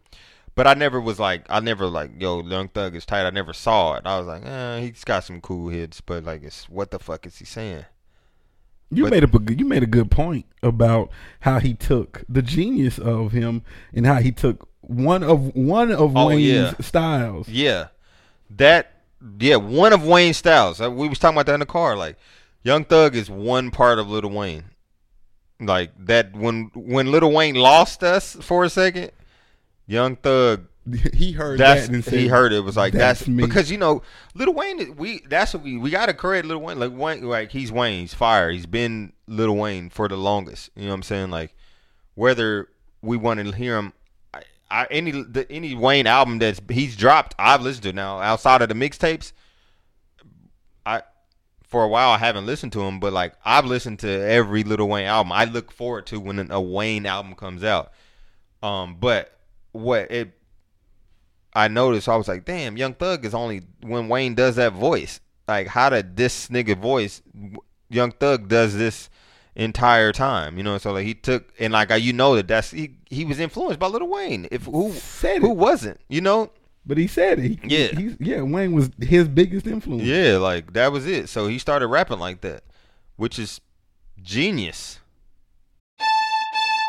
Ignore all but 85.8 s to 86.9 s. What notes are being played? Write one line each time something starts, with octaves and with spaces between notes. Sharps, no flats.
A5
A5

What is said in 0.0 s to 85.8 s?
But I never was like, I never like, yo, Young Thug is tight. I never saw it. I was like, eh, he's got some cool hits, but like, it's what the fuck is he saying? You But- made a you made a good point about how he took the genius of him and how he took one of one of Oh, Wayne's yeah. styles. Yeah, that yeah, one of Wayne's styles. Uh, We was talking about that in the car. Like, Young Thug is one part of Lil Wayne. Like that when when Lil Wayne lost us for a second, Young Thug. He heard That's that and said, he heard it was like that's, me. because you know Lil Wayne. We that's what we we got to credit Lil Wayne. Like Wayne, like he's Wayne. He's fire. He's been Lil Wayne for the longest. You know what I'm saying? Like whether we want to hear him, I, any the, any Wayne album that's he's dropped, I've listened to now outside of the mixtapes. I for a while I haven't listened to him, but like I've listened to every Lil Wayne album. I look forward to when a Wayne album comes out. Um, but what it I noticed, I was like, damn, Young Thug is only when Wayne does that voice. Like, how did this nigga voice? Young Thug does this entire time, you know. So like he took and like you know that that's he he was influenced by Lil Wayne. If who Said who it. wasn't, you know? But he said it. He, Yeah. He's, yeah. Wayne was his biggest influence. Yeah, like that was it. So he started rapping like that, which is genius.